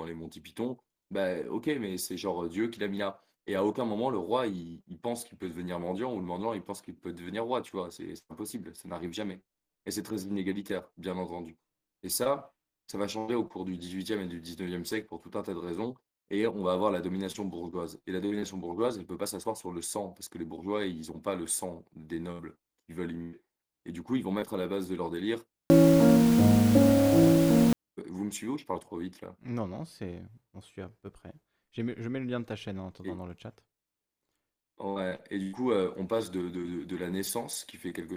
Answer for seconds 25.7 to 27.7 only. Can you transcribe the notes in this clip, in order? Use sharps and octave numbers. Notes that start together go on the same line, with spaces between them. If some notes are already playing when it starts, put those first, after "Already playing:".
Already playing: E3 C#4
A#3
G#2
C#4
E3
A#3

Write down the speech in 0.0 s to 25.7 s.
dans les Monty Python, bah ok, mais c'est genre Dieu qui l'a mis là. Et à aucun moment le roi il, il pense qu'il peut devenir mendiant ou le mendiant il pense qu'il peut devenir roi, tu vois, c'est impossible, ça n'arrive jamais. Et c'est très inégalitaire, bien entendu. Et ça, ça va changer au cours du 18e et du 19e siècle pour tout un tas de raisons. Et on va avoir la domination bourgeoise. Et la domination bourgeoise, elle ne peut pas s'asseoir sur le sang, parce que les bourgeois, ils n'ont pas le sang des nobles qui veulent imiter. Et du coup, ils vont mettre à la base de leur délire.